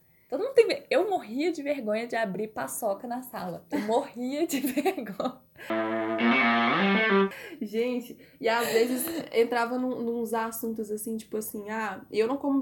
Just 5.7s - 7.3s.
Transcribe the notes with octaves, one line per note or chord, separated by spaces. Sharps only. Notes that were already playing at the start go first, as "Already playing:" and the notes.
Already playing: A2
A#2
C3
A#2
F3
G3
A3
G3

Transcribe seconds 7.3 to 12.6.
Gente, e às vezes entrava num, nos assuntos assim, tipo assim, ah, eu não como